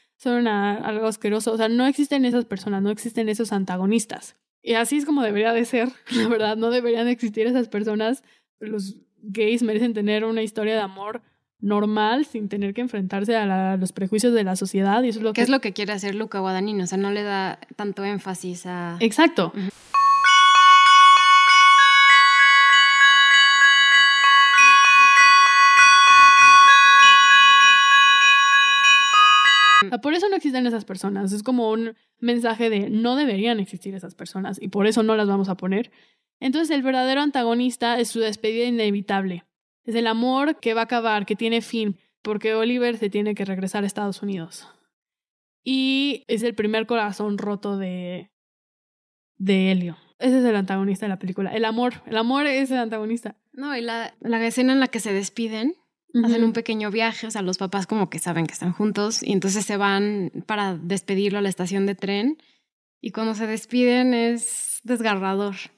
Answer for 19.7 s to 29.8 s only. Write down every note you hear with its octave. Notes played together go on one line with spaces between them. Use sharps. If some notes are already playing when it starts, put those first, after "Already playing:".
C#6
F#6 C#7 F#7
C#6
F#6 C#7 F#7
C#6
F#6 C#7 F#7
G#6
B6 F#7
G#6
B6 F#7
G#6
B6 F#7
G#6
B6 F#7
C#6
F#6 B6 D#7
C#6
F#6 B6 D#7
C#6
F#6 B6 D#7
C#6
F#6 B6 D#7
G#6
D#7 F#7
G#6
D#7 F#7
G#6
D#7 F#7
G#6
D#7 F#7
D#6
G#6 B6 F#7